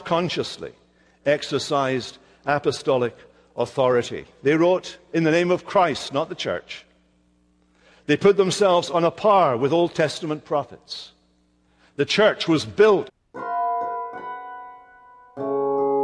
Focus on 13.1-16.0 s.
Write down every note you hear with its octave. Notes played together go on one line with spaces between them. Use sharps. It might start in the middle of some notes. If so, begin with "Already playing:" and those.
A#4 B4 F5 C6
B4
F#5 B5
C#3 A3
G#4